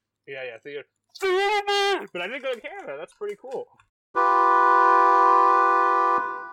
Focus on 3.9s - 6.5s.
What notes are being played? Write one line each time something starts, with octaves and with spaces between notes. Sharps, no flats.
F4 G4 B4